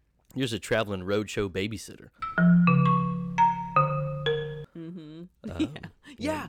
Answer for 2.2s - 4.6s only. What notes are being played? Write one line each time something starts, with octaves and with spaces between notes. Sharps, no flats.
E6
F3
C#3
C#6
A#5
D3
A#4